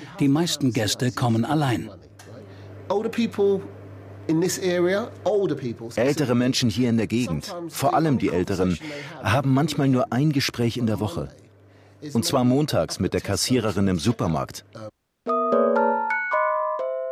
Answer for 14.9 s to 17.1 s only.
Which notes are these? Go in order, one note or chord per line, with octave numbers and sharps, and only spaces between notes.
B3 A#4 E5 D#6
A#3 G#4 B4 C#5 D5
A5 A#5 F6
F#6 C#7
D#5 B5 C6 D6
C5 E5